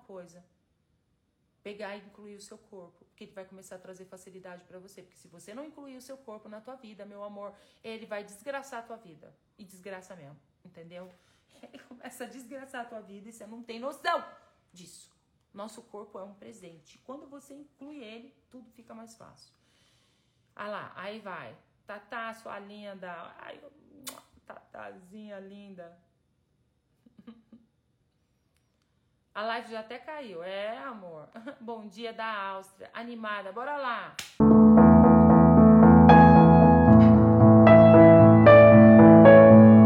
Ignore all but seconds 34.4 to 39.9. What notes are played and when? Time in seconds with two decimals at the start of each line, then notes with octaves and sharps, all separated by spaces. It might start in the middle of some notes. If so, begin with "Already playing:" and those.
Already playing: E2 D3 A3
34.51 A3
34.77 E2
35.04 E2
35.30 E2
35.57 A3
35.83 E2
36.09 E2 G#5
36.36 E2
36.62 E2
36.87 A2
37.14 A2
37.40 A2
37.66 E3 E5
37.94 E3
38.20 A2
38.46 A3 D5
38.72 A2
38.99 E3
39.25 A3 C#5
39.50 A2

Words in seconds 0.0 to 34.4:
coisa. Pegar e incluir o seu corpo, porque ele vai começar a trazer facilidade para você, porque se você não incluir o seu corpo na tua vida, meu amor, ele vai desgraçar a tua vida. E desgraça mesmo, entendeu? Ele começa a desgraçar a tua vida e você não tem noção disso. Nosso corpo é um presente. Quando você inclui ele, tudo fica mais fácil. Ah lá, aí vai. Tatá, sua linda. Ai, tatazinha linda. A live já até caiu. É, amor. Bom dia da Áustria. Animada. Bora lá.